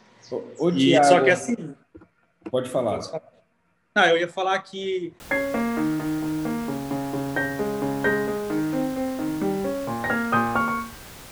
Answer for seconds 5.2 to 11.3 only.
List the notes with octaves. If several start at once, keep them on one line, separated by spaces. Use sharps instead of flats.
C#4 G#6 C7
A#3
D#3
D#3
D#3
A#3
C#3
C#3
C#3
C#3 G6 A#6
G#3
C#3
G#3 G6 A#6
G#3
D#3
C4
C4
D#3
G3
C#4
A#2
A#6
A#3 F6 G#6
A#2 D#6 G6
A#3 C#6 F6
C#6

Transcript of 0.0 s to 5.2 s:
O, o Thiago... Só que assim. Pode falar. Não, eu ia falar que